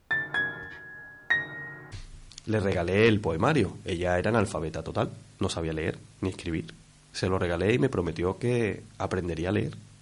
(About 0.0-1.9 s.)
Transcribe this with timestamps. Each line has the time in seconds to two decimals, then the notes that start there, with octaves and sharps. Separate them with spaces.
0.11 A6
0.34 G#6
1.30 A#6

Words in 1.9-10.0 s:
le regalé el poemario. Ella era analfabeta total, no sabía leer ni escribir. Se lo regalé y me prometió que aprendería a leer